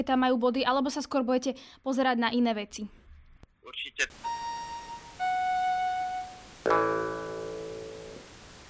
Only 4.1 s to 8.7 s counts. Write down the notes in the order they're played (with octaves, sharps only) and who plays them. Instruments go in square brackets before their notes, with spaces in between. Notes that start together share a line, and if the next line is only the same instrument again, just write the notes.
[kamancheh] A#5
F#5
[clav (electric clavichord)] A1 E3